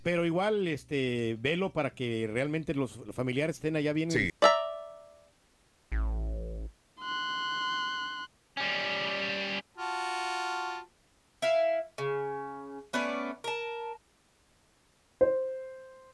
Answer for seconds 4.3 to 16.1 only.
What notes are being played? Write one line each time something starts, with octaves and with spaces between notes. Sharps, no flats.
D5 E5 A#5
A1
C6 F#6
G3 C#4
F4 F#4 A5
E4 E5 F5
C#3
A3 B3 C#4 D5
A#4 A5
C5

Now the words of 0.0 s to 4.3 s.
Pero igual, este, velo para que realmente los familiares estén allá bien Sí, en El